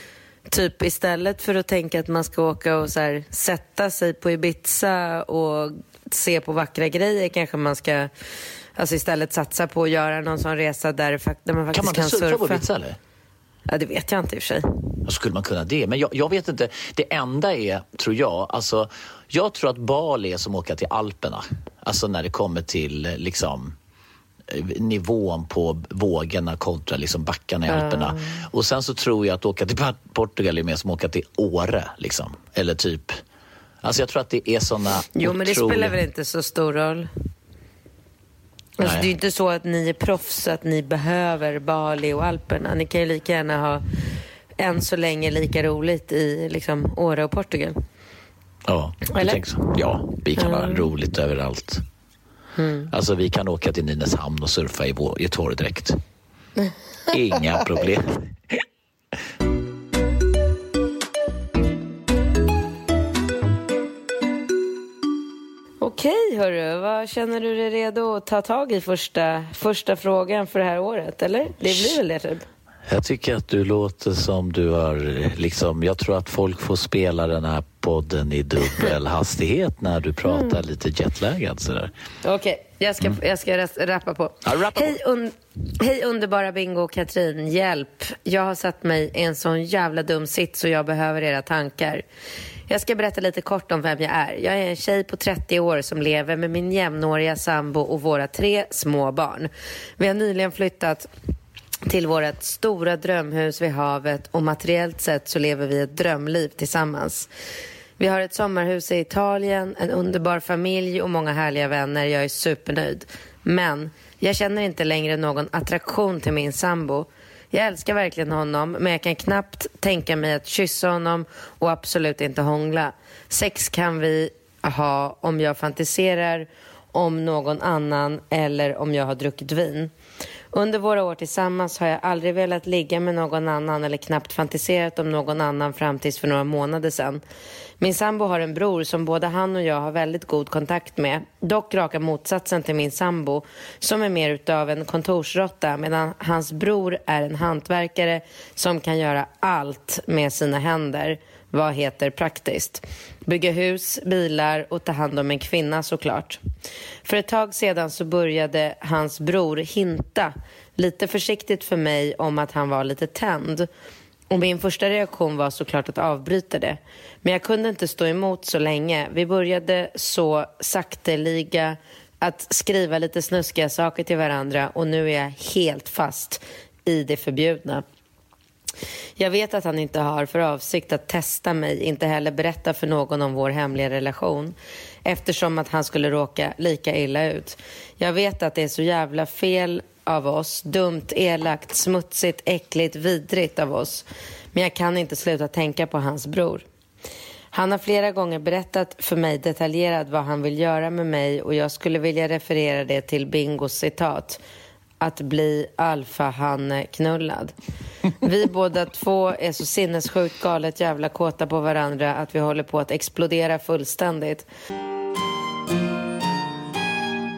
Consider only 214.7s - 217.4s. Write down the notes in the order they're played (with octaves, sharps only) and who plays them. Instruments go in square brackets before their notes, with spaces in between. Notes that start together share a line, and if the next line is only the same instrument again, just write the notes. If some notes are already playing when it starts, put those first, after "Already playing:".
Already playing: [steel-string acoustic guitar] G3 D4 G4 A#4
[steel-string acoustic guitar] D#2 D#3 G3 A#3 [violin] C6
[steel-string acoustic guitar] F3 A#3 F4 C5 D#5
[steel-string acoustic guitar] D#2 D3 F3 G#3 [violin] A#5
[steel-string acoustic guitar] A#2 F3 A#3 D#4 G4 [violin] G#5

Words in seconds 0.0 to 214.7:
Typ istället för att tänka att man ska åka och så här, sätta sig på Ibiza och se på vackra grejer kanske man ska alltså istället satsa på att göra någon sån resa där, där man Kan faktiskt man kan, inte surfa surfa. på Ibiza eller? Ja, det vet jag inte i och för sig. Skulle man kunna det. Men jag, jag vet inte. Det enda är, tror jag, alltså, jag tror att Bali är som att åka till Alperna. Alltså när det kommer till liksom nivån på vågorna kontra liksom backarna i Alperna. Och sen så tror jag att åka till Port- Portugal är mer som att åka till Åre. Liksom. Eller typ... Alltså jag tror att det är såna Jo, men det spelar väl inte så stor roll. Alltså, det är inte så att ni är proffs, att ni behöver Bali och Alperna. Ni kan ju lika gärna ha än så länge lika roligt i liksom, Åre och Portugal. Ja, jag Eller? tänker så. Ja, vi kan ha roligt överallt. Alltså vi kan åka till Nynäshamn och surfa i, vår, i torrdräkt. Inga problem. Okej, hörru. Vad känner du dig redo att ta tag i första, första frågan för det här året? Eller? Det blir väl det, typ? Jag tycker att du låter som du har liksom, jag tror att folk får spela den här podden i dubbel hastighet när du pratar lite jetlaggad sådär. Okej, jag ska, jag ska rappa på. Ja, rappa på. Hej, un- hej underbara Bingo och Katrin, hjälp. Jag har satt mig i en sån jävla dum sits så jag behöver era tankar. Jag ska berätta lite kort om vem jag är. Jag är en tjej på 30 år som lever med min jämnåriga sambo och våra tre små barn. Vi har nyligen flyttat till vårt stora drömhus vid havet och materiellt sett så lever vi ett drömliv tillsammans. Vi har ett sommarhus i Italien, en underbar familj och många härliga vänner. Jag är supernöjd. Men jag känner inte längre någon attraktion till min sambo. Jag älskar verkligen honom, men jag kan knappt tänka mig att kyssa honom och absolut inte hångla. Sex kan vi ha om jag fantiserar om någon annan eller om jag har druckit vin. Under våra år tillsammans har jag aldrig velat ligga med någon annan eller knappt fantiserat om någon annan fram tills för några månader sedan. Min sambo har en bror som både han och jag har väldigt god kontakt med. Dock raka motsatsen till min sambo som är mer utav en kontorsrotta medan hans bror är en hantverkare som kan göra allt med sina händer. Vad heter praktiskt? Bygga hus, bilar och ta hand om en kvinna såklart. För ett tag sedan så började hans bror hinta lite försiktigt för mig om att han var lite tänd. Och min första reaktion var såklart att avbryta det. Men jag kunde inte stå emot så länge. Vi började så sakteliga att skriva lite snuskiga saker till varandra och nu är jag helt fast i det förbjudna. Jag vet att han inte har för avsikt att testa mig, inte heller berätta för någon om vår hemliga relation eftersom att han skulle råka lika illa ut. Jag vet att det är så jävla fel av oss, dumt, elakt, smutsigt, äckligt, vidrigt av oss. Men jag kan inte sluta tänka på hans bror. Han har flera gånger berättat för mig detaljerat vad han vill göra med mig och jag skulle vilja referera det till Bingos citat att bli alfahanne-knullad. Vi båda två är så sinnessjukt galet jävla kåta på varandra att vi håller på att explodera fullständigt.